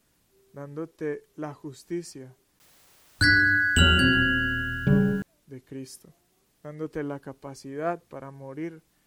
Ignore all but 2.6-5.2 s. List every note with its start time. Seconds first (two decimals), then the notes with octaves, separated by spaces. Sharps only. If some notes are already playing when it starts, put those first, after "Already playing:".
3.21 G2 F#6 G#6 B6
3.76 E2 F#3 F6 F7 F#7
3.99 D#1 B2 C4 G#6
4.87 C#3 G3